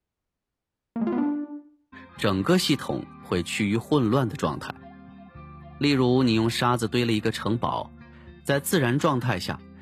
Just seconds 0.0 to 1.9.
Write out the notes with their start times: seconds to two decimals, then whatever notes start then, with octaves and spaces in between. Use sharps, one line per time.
0.96 A#3
1.01 G#3
1.07 F4
1.12 B3
1.18 D4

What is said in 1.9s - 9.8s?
整个系统会趋于混乱的状态。例如，你用沙子堆了一个城堡，在自然状态下，